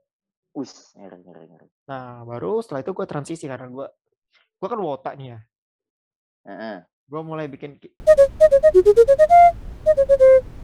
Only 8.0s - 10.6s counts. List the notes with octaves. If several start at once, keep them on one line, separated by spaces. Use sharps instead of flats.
D#5
C#5
D#5
C#5
D#5
F#4
G#4
A#4
C#5
D#5
F5
D#5
C#5
C#5
C5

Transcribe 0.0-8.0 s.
Us, ngeri, ngeri, ngeri. Nah, baru setelah itu gue transisi karena gue gue kan wota nih ya. Uh -huh. Gue mulai bikin